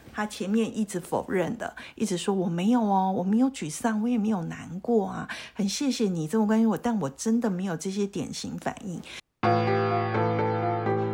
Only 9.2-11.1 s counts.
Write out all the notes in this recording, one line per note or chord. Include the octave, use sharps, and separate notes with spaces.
A2 E3 F4
G4
F4
A2 E3 A4
A4
F4
A2 E3 G4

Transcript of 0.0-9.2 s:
他前面一直否认的，一直说我没有哦，我没有沮丧，我也没有难过啊，很谢谢你这么关心我，但我真的没有这些典型反应。